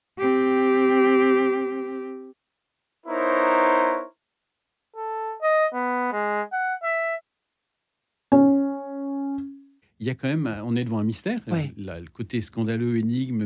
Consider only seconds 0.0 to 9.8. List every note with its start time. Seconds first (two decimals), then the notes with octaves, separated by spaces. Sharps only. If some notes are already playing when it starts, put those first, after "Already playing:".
0.18 C4 G4
3.06 B3 D#4 E4 A#4 C5 C#5
4.96 A4
5.42 D#5
5.74 B3
6.12 G#3
6.52 F#5
6.83 E5
8.32 C#4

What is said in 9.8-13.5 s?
il y a quand même, on est devant un mystère, le côté scandaleux, énigme,